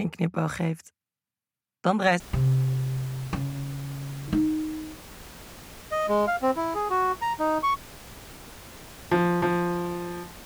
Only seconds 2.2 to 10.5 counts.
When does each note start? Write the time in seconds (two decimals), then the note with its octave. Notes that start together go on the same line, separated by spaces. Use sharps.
2.33 C3
3.33 C#3
4.33 D#4
5.91 D#5
6.09 G#3
6.27 F5
6.42 C4
6.56 E4
6.75 G#4
6.90 F#4
7.22 A#5
7.39 D#4
7.63 C#6
9.11 F3
9.42 F3